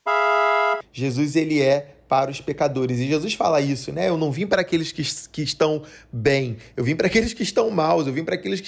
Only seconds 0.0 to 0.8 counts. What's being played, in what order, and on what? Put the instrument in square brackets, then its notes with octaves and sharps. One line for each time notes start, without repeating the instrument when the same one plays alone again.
[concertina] G#4 E5 F5 B5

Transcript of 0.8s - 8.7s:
Jesus, ele é para os pecadores. E Jesus fala isso, né? Eu não vim para aqueles que, que estão bem, eu vim para aqueles que estão maus, eu vim para aqueles que